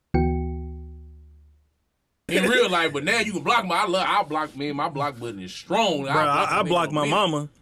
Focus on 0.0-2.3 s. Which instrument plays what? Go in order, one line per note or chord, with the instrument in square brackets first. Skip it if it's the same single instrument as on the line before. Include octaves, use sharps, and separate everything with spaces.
[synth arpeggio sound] D2 E3 B3 F#4 G5 C#7